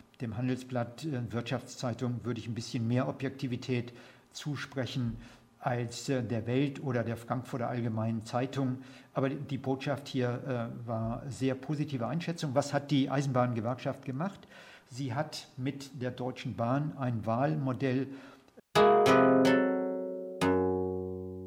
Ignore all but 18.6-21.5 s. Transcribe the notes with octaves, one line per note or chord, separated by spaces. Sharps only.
G#3 A#3 E4 F#4 G#4
C3 F3 B4 D#5
F#3 A4
F#2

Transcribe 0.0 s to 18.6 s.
Dem Handelsblatt äh, Wirtschaftszeitung würde ich ein bisschen mehr Objektivität zusprechen als äh, der Welt oder der Frankfurter Allgemeinen Zeitung. Aber die Botschaft hier äh, war sehr positive Einschätzung. Was hat die Eisenbahngewerkschaft gemacht? Sie hat mit der Deutschen Bahn ein Wahlmodell